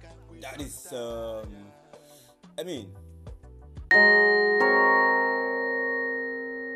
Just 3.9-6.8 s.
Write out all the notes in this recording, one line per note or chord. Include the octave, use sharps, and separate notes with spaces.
F#3 G#3 A#6
C4 A#4 C#5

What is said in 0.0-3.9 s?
That is, um, I mean,